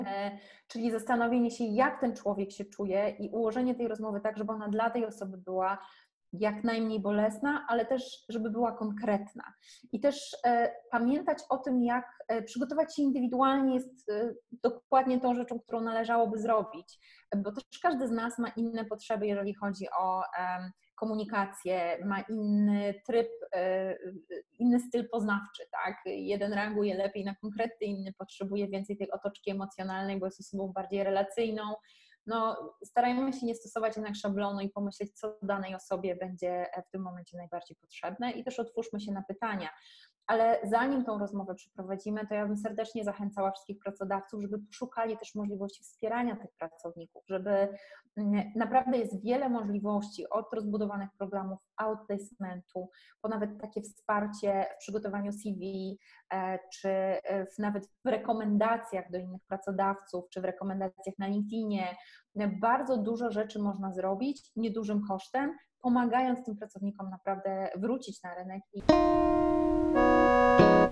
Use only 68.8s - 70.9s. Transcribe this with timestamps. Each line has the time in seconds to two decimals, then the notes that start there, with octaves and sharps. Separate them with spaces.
68.89 D#4 F4
69.95 B3 C#5
70.59 F3 G#3 D#4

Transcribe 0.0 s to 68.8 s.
E, czyli zastanowienie się, jak ten człowiek się czuje i ułożenie tej rozmowy tak, żeby ona dla tej osoby była jak najmniej bolesna, ale też, żeby była konkretna. I też e, pamiętać o tym, jak e, przygotować się indywidualnie jest e, dokładnie tą rzeczą, którą należałoby zrobić, bo też każdy z nas ma inne potrzeby, jeżeli chodzi o komunikację, ma inny tryb, e, inny styl poznawczy, tak? Jeden reaguje lepiej na konkrety, inny potrzebuje więcej tej otoczki emocjonalnej, bo jest osobą bardziej relacyjną. No, starajmy się nie stosować jednak szablonu i pomyśleć, co danej osobie będzie w tym momencie najbardziej potrzebne i też otwórzmy się na pytania. Ale zanim tą rozmowę przeprowadzimy, to ja bym serdecznie zachęcała wszystkich pracodawców, żeby poszukali też możliwości wspierania tych pracowników, żeby mm, naprawdę jest wiele możliwości od rozbudowanych programów outplacementu, po nawet takie wsparcie w przygotowaniu CV, e, czy e, w, nawet w rekomendacjach do innych pracodawców, czy w rekomendacjach na LinkedInie. Bardzo dużo rzeczy można zrobić niedużym kosztem, pomagając tym pracownikom naprawdę wrócić na rynek i,